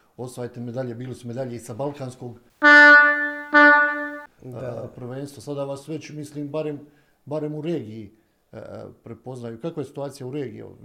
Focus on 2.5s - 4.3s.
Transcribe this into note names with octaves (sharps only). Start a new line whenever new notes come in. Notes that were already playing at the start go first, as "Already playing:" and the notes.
D4
D4